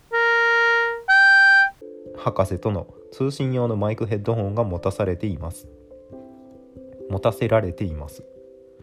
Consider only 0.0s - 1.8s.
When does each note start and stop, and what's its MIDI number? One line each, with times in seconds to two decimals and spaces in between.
0.13 1.01 70
1.09 1.63 79